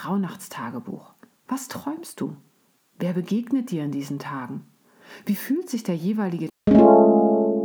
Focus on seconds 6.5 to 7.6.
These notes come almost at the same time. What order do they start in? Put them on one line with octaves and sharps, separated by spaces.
G#3 C#4 A3 F4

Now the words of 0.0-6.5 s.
Rauhnachtstagebuch. Was träumst du? Wer begegnet dir in diesen Tagen? Wie fühlt sich der jeweilige